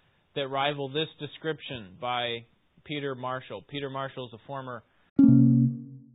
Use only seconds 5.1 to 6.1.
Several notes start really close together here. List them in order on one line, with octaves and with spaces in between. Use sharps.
C#4 A#3 C3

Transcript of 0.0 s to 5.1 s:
that rival this description by Peter Marshall. Peter Marshall is a former